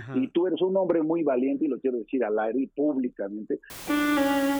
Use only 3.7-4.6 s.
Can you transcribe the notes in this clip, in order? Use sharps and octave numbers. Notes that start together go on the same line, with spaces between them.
D4
C#4